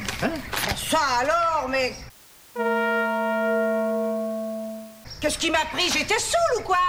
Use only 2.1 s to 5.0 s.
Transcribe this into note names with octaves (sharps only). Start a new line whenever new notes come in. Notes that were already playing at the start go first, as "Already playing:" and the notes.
A3 A#4